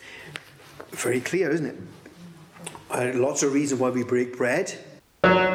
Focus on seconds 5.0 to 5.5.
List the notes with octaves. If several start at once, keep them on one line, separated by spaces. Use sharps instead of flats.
F#3